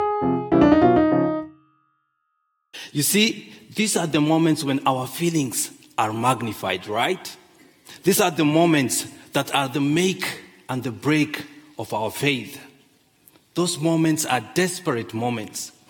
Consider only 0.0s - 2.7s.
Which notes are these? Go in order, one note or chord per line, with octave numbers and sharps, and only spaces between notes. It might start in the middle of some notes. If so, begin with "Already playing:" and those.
Already playing: G#4
C3 F3
C#3 E3 G3 E4
D4
D#4
B2 F#3 F4
D#4
C#3 F3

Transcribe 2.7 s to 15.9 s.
You see, these are the moments when our feelings are magnified, right? These are the moments that are the make and the break of our faith. Those moments are desperate moments.